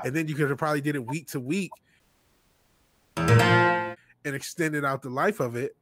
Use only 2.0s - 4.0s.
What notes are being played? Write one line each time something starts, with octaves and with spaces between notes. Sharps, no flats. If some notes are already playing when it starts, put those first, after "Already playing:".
E2
A#2
F3